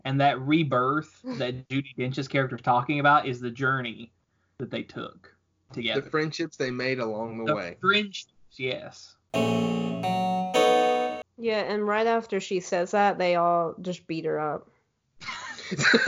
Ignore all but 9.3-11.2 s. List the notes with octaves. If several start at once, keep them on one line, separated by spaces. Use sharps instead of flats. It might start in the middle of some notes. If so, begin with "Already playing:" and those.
A#1 A3 C#4
F#3
B3 D#4 A4 C#5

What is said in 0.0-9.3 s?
And that rebirth that Judi Dench's character is talking about is the journey that they took together. The friendships they made along the, The way. friendships, yes.